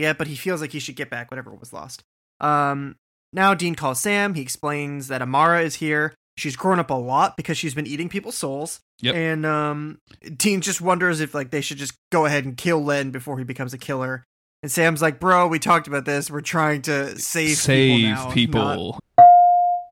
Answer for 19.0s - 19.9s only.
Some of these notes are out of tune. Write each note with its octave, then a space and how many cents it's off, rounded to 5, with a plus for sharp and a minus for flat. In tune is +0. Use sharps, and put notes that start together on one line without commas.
F5 +20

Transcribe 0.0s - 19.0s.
yet, but he feels like he should get back whatever was lost. Um now Dean calls Sam, he explains that Amara is here. She's grown up a lot because she's been eating people's souls. Yep. And um Dean just wonders if like they should just go ahead and kill Len before he becomes a killer. And Sam's like, "Bro, we talked about this. We're trying to save Save people, now,